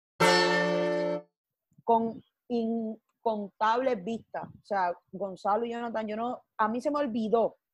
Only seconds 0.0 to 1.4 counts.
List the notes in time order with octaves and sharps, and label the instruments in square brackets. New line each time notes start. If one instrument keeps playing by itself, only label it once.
[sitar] F3 D4 A4